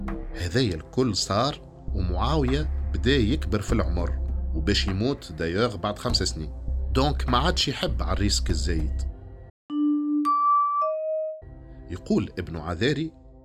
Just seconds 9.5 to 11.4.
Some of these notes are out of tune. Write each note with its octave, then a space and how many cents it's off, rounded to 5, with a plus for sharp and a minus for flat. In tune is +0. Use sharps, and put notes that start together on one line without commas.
D4 +10
D6 -20
D#5 +15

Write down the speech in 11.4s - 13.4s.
يقول ابن عذاري